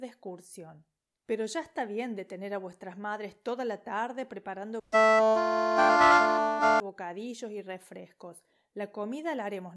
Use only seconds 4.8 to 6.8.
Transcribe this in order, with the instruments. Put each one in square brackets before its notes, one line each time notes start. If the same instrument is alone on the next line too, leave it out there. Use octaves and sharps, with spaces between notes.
[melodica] A3 E5
F4
D4 G5
F5
E5
F5
A3
A3 F5